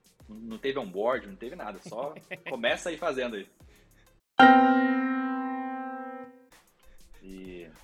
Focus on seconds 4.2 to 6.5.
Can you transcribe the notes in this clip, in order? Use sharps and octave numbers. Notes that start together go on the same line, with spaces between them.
B3 C4 G5 F6 A#6